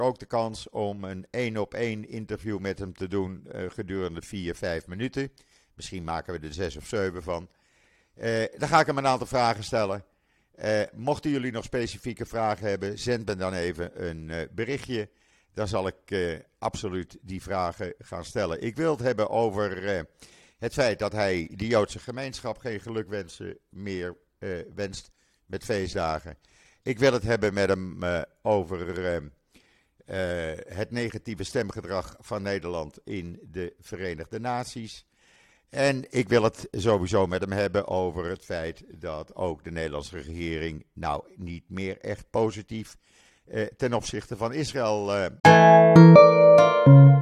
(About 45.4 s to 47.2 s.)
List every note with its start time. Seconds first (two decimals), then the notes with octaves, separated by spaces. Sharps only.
45.45 E3 A3 G#5
45.96 E3 A#4
46.16 D5
46.58 F4
46.86 C#3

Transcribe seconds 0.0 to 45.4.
ook de kans om een één op één interview met hem te doen gedurende 4, 5 minuten. Misschien maken we er 6 of 7 van. dan ga ik hem een aantal vragen stellen. Uh, mochten jullie nog specifieke vragen hebben, zend me dan even een uh, berichtje. Dan zal ik uh, absoluut die vragen gaan stellen. Ik wil het hebben over het feit dat hij de Joodse gemeenschap geen gelukwensen meer wenst met feestdagen. Ik wil het hebben met hem over het negatieve stemgedrag van Nederland in de Verenigde Naties. En ik wil het sowieso met hem hebben over het feit dat ook de Nederlandse regering nou niet meer echt positief eh, ten opzichte van Israël eh,